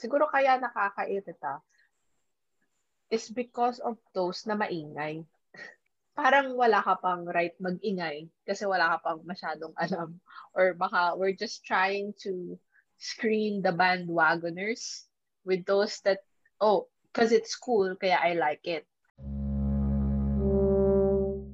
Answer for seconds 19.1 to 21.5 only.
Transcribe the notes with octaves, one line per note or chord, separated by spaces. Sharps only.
C#2
G3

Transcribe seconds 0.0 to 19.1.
Siguro kaya nakakairita is because of those na maingay. Parang wala ka pang right mag-ingay kasi wala ka pang masyadong alam. Or baka we're just trying to screen the bandwagoners with those that, oh, because it's cool, kaya I like it.